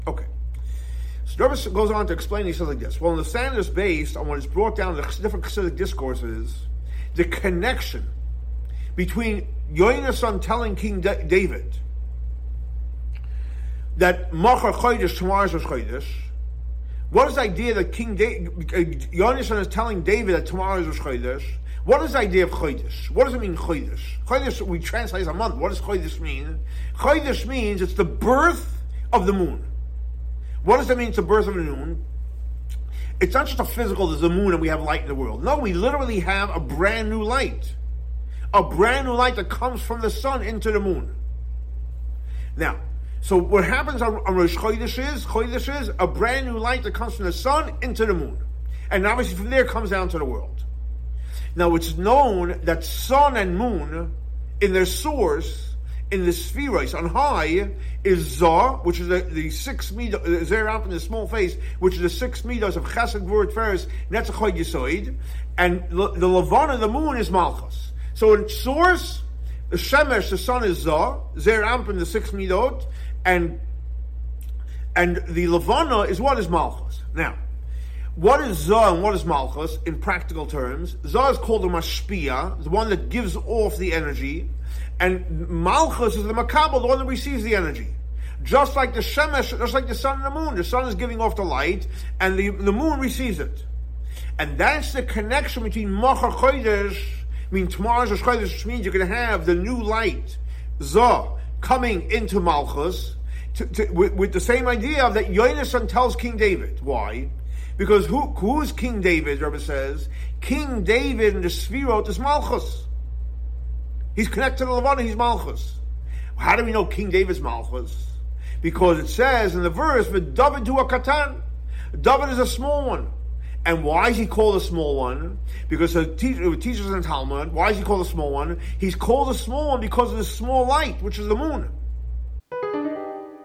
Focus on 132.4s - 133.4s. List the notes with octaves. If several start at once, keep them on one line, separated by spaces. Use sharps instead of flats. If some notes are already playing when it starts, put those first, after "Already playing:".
B4
G#4
D4
D#4
G4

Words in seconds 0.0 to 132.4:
Okay. So Rebbe goes on to explain, he says like this. Well, understand this based on what is brought down in the different Chassidic discourses, the connection between Yonasan telling King David that Machar Chodesh, tomorrow's Chodesh, what is the idea that King da- Yonasan is telling David that tomorrow is Chodesh? What is the idea of Chodesh? What does it mean Chodesh? Chodesh we translate as a month. What does Chodesh mean? Chodesh means it's the birth of the moon. What does that mean? It's the birth of the moon. It's not just a physical, there's a moon and we have light in the world. No, we literally have a brand new light. A brand new light that comes from the sun into the moon. Now, so what happens on, on Rosh Chodesh is, Chodesh is a brand new light that comes from the sun into the moon. And obviously from there comes down to the world. Now it's known that sun and moon, in their source, in the spheroids on high, is Zah, which is the, the six midos, uh, Zer up in the small face, which is the six midos of Chesed, Gvur, Feres, Netzachoy, Yisoid, and the, the Levana, the moon, is Malchus. So in source, the Shemesh, the sun is Zah, Zer in the six midot, and and the Levana is what is Malchus. Now, what is Zah and what is Malchus in practical terms? Zah is called the Mashpia, the one that gives off the energy, and Malchus is the Makabal, the one that receives the energy. Just like the Shemesh, just like the sun and the moon. The sun is giving off the light, and the, the moon receives it. And that's the connection between Machar Chodesh, I mean tomorrow's Rosh Chodesh, which means you're going to have the new light, Zah, coming into Malchus, to, to, with, with, the same idea that Yonasan tells King David. Why? Because who, who's King David, Rebbe says? King David in the Sphirot is Malchus. He's connected to the Levana, he's Malchus. How do we know King David's Malchus? Because it says in the verse, "But David to a katan." David is a small one. And why is he called a small one? Because the teachers in Talmud, why is he called a small one? He's called a small one because of the small light, which is the moon.